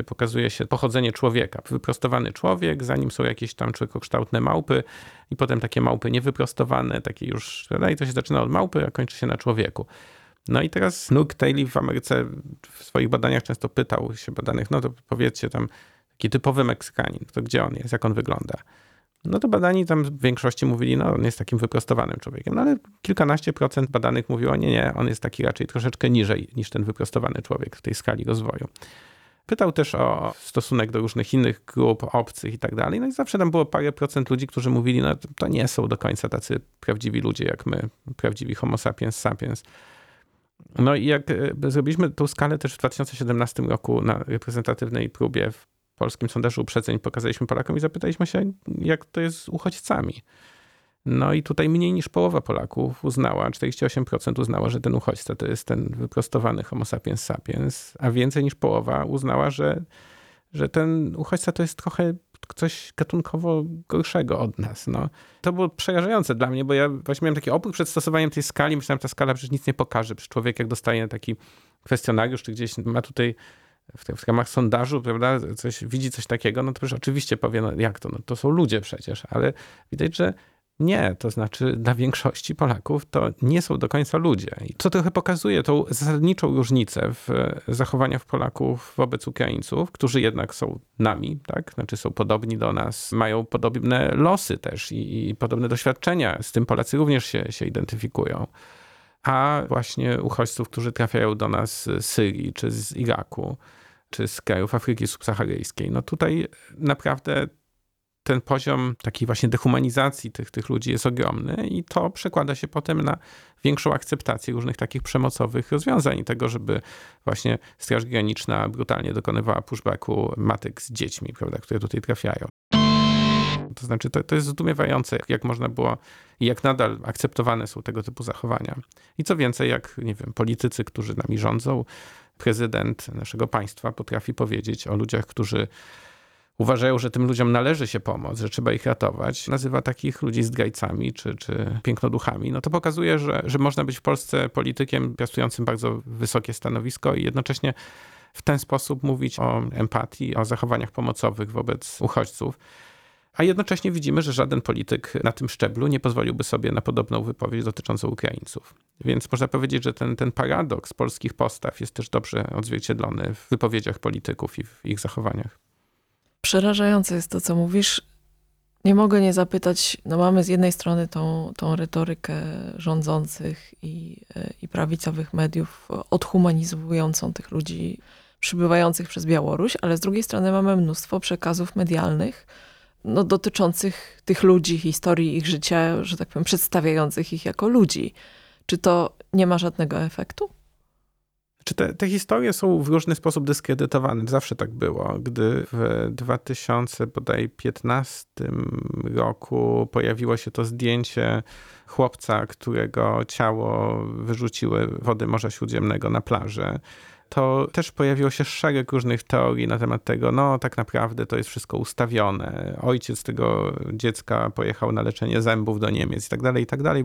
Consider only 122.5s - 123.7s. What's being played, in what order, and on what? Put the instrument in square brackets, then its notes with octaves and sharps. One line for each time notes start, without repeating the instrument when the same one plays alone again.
[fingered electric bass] G1 D3 [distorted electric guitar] C2 C6 [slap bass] A3